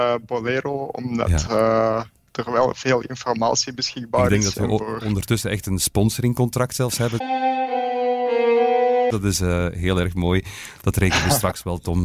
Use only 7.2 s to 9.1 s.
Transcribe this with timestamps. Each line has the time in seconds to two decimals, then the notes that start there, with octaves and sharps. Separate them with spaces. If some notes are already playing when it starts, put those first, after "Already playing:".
Already playing: C4
7.66 B3
8.27 A#3
8.56 B3